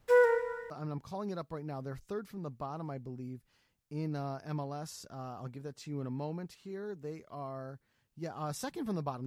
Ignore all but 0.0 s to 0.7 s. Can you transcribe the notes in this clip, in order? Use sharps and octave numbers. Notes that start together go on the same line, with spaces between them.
B4
A#4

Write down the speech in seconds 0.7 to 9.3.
I mean, I'm calling it up right now. They're third from the bottom, I believe, in uh, MLS. Uh, I'll give that to you in a moment. Here, they are. Yeah, uh, second from the bottom.